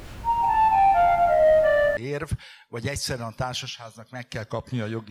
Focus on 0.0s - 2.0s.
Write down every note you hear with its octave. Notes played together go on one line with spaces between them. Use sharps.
A#5
G5
A5
G5
F5
F5
D#5
D5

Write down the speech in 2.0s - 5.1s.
érv, vagy egyszerűen a társasháznak meg kell kapni a jogi